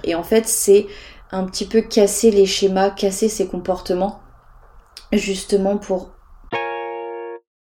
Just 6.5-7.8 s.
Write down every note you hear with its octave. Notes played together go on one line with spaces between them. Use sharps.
F4 A#4 C#5 G#5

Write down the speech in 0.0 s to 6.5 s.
Et en fait c'est un petit peu casser les schémas, casser ses comportements, justement pour